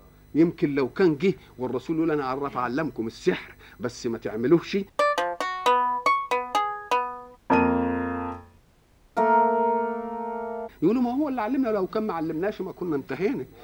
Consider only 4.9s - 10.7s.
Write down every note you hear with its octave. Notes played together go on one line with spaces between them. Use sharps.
D5
F3
F#4
B3
C#6
B3
G#4
B3
F2 A#3 A5 D#7
A3 A#3 A#4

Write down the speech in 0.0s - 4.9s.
يمكن لو كان جه والرسول يقول أنا عرف اعلمكم السحر بس ما تعملوش.